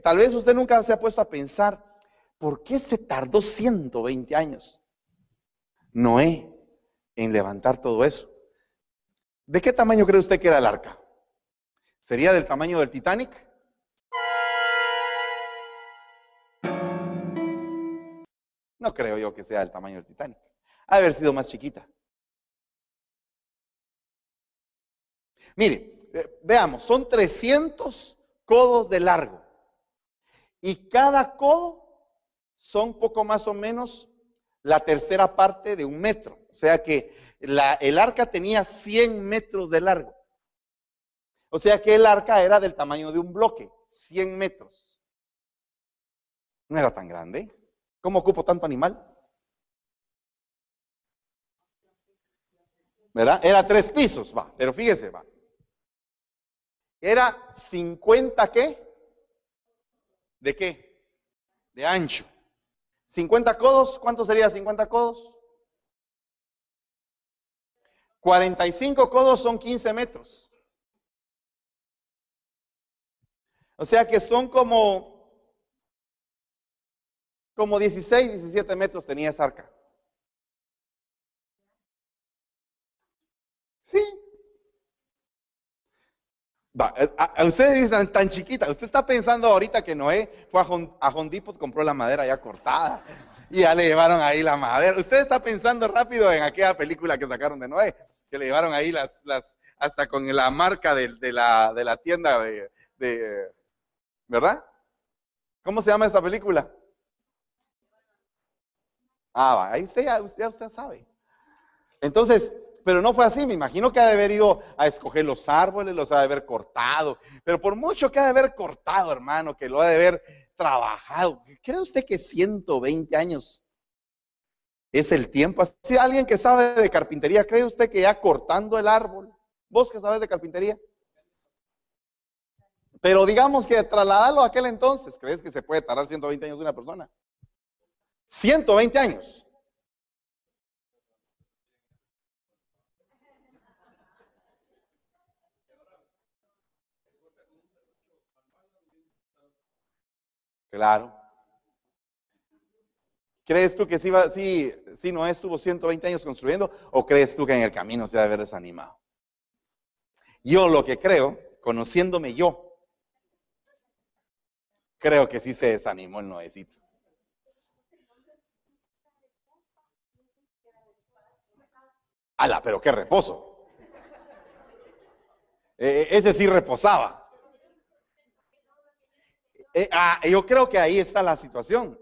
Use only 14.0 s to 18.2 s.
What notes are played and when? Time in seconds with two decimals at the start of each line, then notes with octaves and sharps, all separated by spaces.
14.14 A#4 B4 F5 G#5 B5
16.64 E2 G2 F3 D4 C#5
17.36 E4